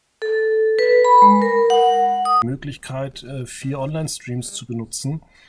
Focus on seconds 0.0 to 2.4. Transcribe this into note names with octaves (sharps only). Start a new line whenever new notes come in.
A4
B4
B5
G#3
A#4
F#5
D#6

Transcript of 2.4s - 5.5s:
Möglichkeit, äh, vier Online-Streams zu benutzen